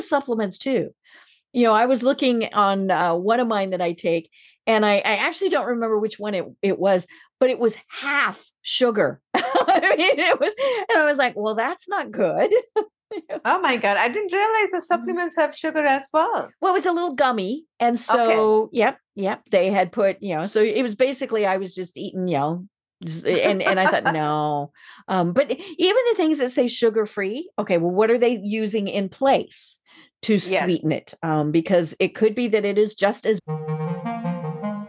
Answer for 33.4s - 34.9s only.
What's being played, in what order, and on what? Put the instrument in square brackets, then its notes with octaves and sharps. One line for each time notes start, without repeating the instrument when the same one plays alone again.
[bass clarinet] D#3
D#3
D#3
F3
A#3
F3
D#3
G#3